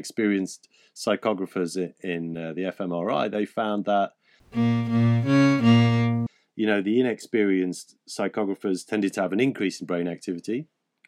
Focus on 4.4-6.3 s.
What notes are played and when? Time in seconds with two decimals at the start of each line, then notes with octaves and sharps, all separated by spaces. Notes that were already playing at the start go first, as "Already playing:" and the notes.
4.54 A#2 A#3
4.90 A#2 A#3
5.27 C#3 C#4
5.63 A#2 A#3